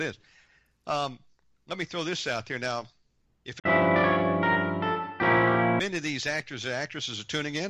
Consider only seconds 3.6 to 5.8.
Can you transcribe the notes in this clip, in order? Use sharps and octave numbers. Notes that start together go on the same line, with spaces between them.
G2 F3 C#4 E4 E5
D5
C#5
A#4
A4
A#2 F3 A#3 C#4 E4 G4
G4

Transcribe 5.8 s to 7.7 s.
any of these actors or actresses are tuning in